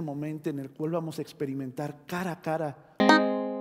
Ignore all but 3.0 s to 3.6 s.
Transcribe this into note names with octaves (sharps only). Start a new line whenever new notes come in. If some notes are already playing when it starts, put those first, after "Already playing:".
Already playing: G#3 C4
D#4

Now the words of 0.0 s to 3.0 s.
momento en el cual vamos a experimentar cara a cara